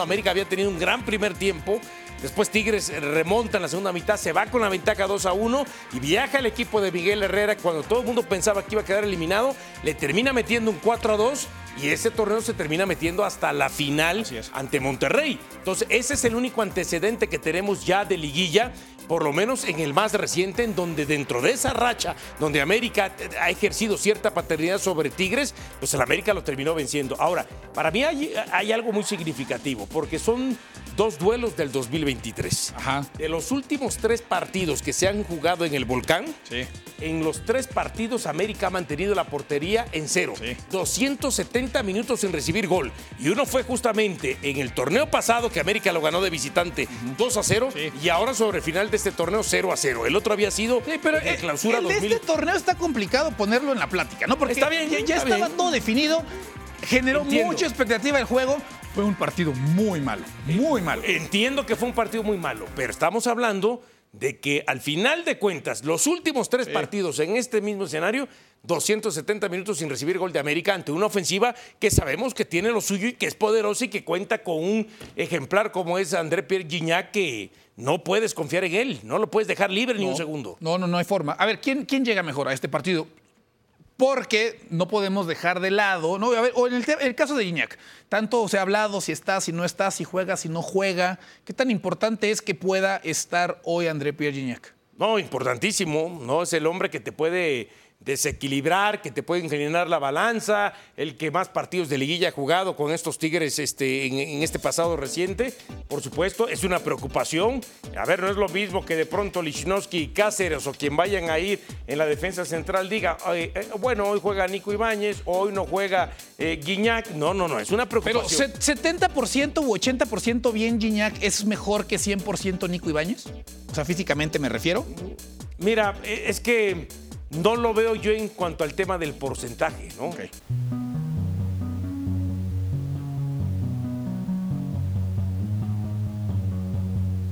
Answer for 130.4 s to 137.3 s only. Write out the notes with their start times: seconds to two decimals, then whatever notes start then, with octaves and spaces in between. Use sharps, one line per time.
130.50 B2
130.72 B3
130.94 D#3
131.17 F#2
131.39 F#2
131.61 B3
131.83 C#4
132.06 F#2
132.28 F#2
132.50 F#2
132.73 C#3
132.95 C#3
133.17 C#3
133.40 F#2
133.61 B2
133.84 B3
134.06 F#3
134.28 F#3
134.50 C#3
134.73 F#2
134.95 F#2
135.17 F#2
135.40 G#2
135.62 G#2
135.84 G#2
136.06 G#2
136.29 F#2
136.51 F#3
136.73 F#2
136.95 F#2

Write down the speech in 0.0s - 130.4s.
América había tenido un gran primer tiempo. Después Tigres remonta en la segunda mitad, se va con la ventaja 2 a 1 y viaja el equipo de Miguel Herrera cuando todo el mundo pensaba que iba a quedar eliminado, le termina metiendo un 4 a 2 y ese torneo se termina metiendo hasta la final ante Monterrey. Entonces, ese es el único antecedente que tenemos ya de liguilla, por lo menos en el más reciente, en donde dentro de esa racha, donde América ha ejercido cierta paternidad sobre Tigres, pues el América lo terminó venciendo. Ahora, para mí hay, hay algo muy significativo, porque son dos duelos del 2023. Ajá. De los últimos tres partidos que se han jugado en el Volcán, Sí. en los tres partidos América ha mantenido la portería en cero. Sí. 270 minutos sin recibir gol. Y uno fue justamente en el torneo pasado que América lo ganó de visitante 2 a 0 Sí. y ahora sobre final de este torneo 0 a 0. El otro había sido pero en el el, clausura el de 2000. este torneo está complicado ponerlo en la plática, ¿no? Porque Está bien, ya, ya está estaba bien. todo definido, generó Entiendo. mucha expectativa el juego. Fue un partido muy malo, muy malo. Entiendo que fue un partido muy malo, pero estamos hablando de que al final de cuentas, los últimos tres partidos en este mismo escenario, 270 minutos sin recibir gol de América ante una ofensiva que sabemos que tiene lo suyo y que es poderosa y que cuenta con un ejemplar como es André Pierre Gignac que no puedes confiar en él, no lo puedes dejar libre ni un segundo. No, no, no hay forma. A ver, ¿quién, quién llega mejor a este partido? Porque no podemos dejar de lado, ¿no? A ver, o en el, caso de Iñak, tanto se ha hablado si está, si no está, si juega, si no juega. ¿Qué tan importante es que pueda estar hoy André Pierre Gignac? No, importantísimo, ¿no? Es el hombre que te puede desequilibrar, que te puede inclinar la balanza, el que más partidos de liguilla ha jugado con estos Tigres este, en, en este pasado reciente. Por supuesto, es una preocupación. A ver, no es lo mismo que de pronto Lichnowsky y Cáceres o quien vayan a ir en la defensa central diga, "Oye, eh, bueno, hoy juega Nico Ibáñez, hoy no juega eh, Guiñac. No, no, no, es una Pero preocupación. se- 70% u 80% bien Gignac es mejor que 100% Nico Ibáñez. O sea, físicamente me refiero. Mira, eh, es que no lo veo yo en cuanto al tema del porcentaje, ¿no?